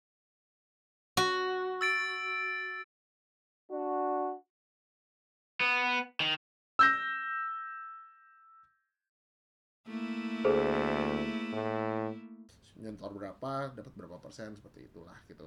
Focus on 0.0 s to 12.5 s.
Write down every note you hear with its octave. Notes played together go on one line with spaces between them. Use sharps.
F#4
E6 A6 D7
D4 F#4
B3
D#3
E6 G6 A#6
A3 A#3 E4
D2 G#4 A4 C5
A2